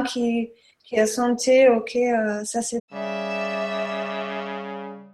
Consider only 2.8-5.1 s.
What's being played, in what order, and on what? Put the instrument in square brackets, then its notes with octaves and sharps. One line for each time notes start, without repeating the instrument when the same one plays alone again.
[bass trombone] C#3 [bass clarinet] G3 [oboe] D5 [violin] E5 E6